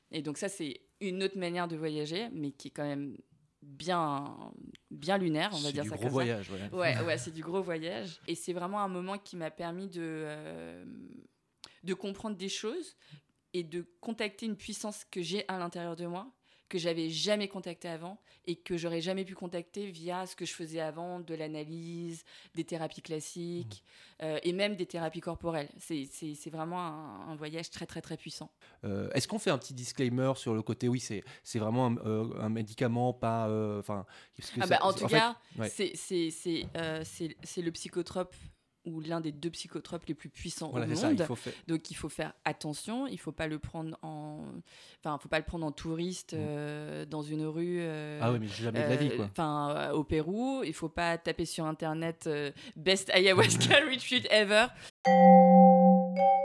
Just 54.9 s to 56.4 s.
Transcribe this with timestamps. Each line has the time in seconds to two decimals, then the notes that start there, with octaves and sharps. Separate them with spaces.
55.05 F#3 C5 G5
56.16 C#5 G5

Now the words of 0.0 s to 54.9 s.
Et donc ça, c'est une autre manière de voyager, mais qui est quand même bien, bien lunaire, on va dire ça gros comme voyage ouais. ça. Ouais, ouais, c'est du gros voyage. Et c'est vraiment un moment qui m'a permis de, euh, de comprendre des choses et de contacter une puissance que j'ai à l'intérieur de moi, que j'avais jamais contactée avant et que j'aurais jamais pu contacter via ce que je faisais avant, de l'analyse, des thérapies classiques euh, et même des thérapies corporelles. C'est vraiment un, un voyage très très très puissant. Euh, Est-ce qu'on fait un petit disclaimer sur le côté oui c'est vraiment un, euh, un médicament pas euh, enfin Ah bah, en tout fait, cas, ouais. c'est le psychotrope ou l'un des deux psychotropes les plus puissants voilà au monde. ça il faut faire Donc il faut faire attention, il faut pas le prendre en, enfin faut pas le prendre en touriste euh, dans une rue. euh, ah oui mais jamais de la vie quoi Enfin, euh, au Pérou, il faut pas taper sur internet euh, best ayahuasca retreat ever.